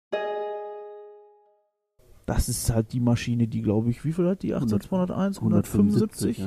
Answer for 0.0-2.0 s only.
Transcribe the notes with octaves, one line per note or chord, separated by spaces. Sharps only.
G#4 D#5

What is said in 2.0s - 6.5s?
das ist halt die Maschine, die glaube ich, wie viel hat die 18201? 175, 175 ja.